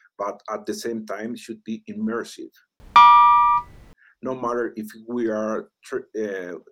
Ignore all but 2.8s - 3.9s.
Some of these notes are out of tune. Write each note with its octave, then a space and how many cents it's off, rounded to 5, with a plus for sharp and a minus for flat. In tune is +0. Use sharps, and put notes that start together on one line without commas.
B5 -45 D6 +10